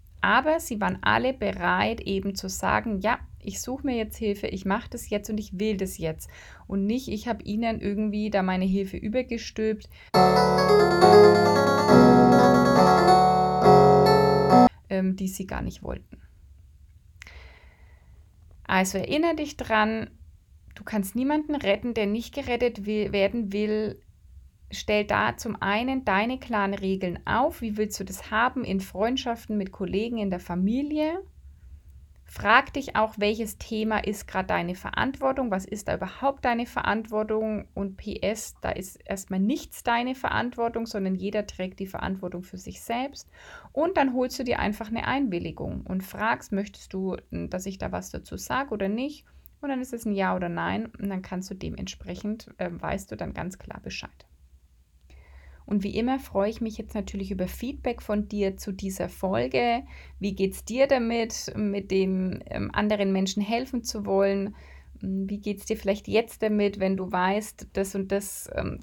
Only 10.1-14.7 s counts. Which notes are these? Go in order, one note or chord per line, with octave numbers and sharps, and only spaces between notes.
D2 D3 F#3 A4
B4
C#5
G#4
F4
F4
G#2 F3 F#4
G#4
F4
F4
D4
C#4
C#4
D4
C#2 B2 F#3 C#4
C#4
B3
C#4
C#4
C#4
D2 D3 F#3 D4
C#4
F4
F#4
D2 C#3 F#3
A4
B2 F#3